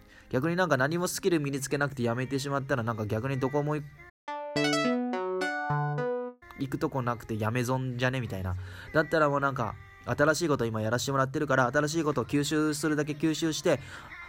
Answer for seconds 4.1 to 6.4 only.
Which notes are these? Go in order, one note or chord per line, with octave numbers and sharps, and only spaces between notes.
D4
D3 E5
F#5
E5
B3
F#3
D4 F#5
D3
B3